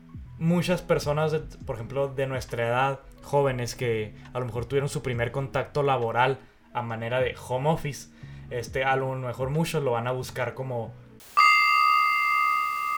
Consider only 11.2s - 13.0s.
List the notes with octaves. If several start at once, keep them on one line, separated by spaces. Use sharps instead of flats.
D6 D#6 C7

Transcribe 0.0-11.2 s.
muchas personas, por ejemplo, de nuestra edad, jóvenes que a lo mejor tuvieron su primer contacto laboral a manera de home office, este, a lo mejor muchos lo van a buscar como